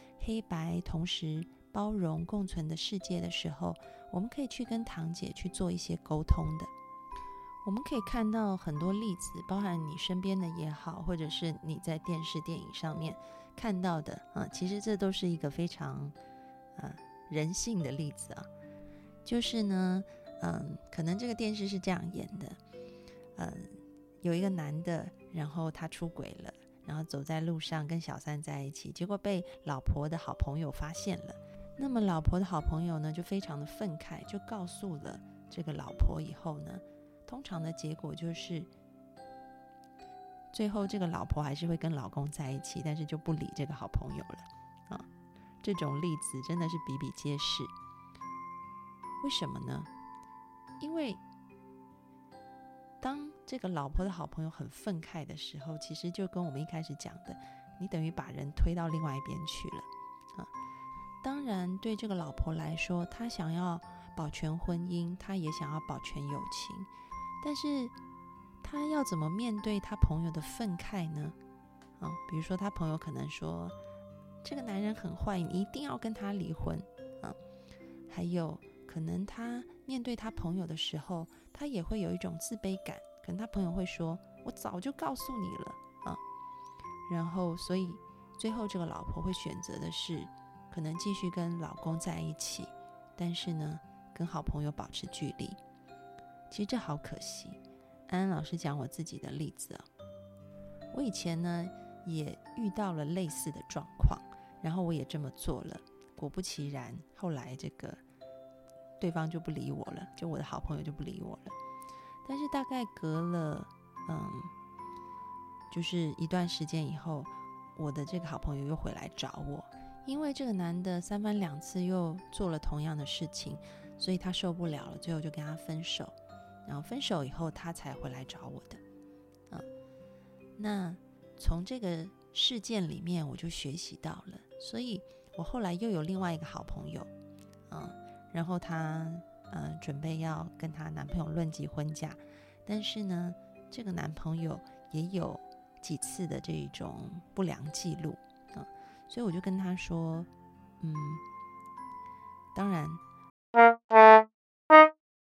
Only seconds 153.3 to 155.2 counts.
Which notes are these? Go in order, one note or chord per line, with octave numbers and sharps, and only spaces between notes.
A#3
A3
D#4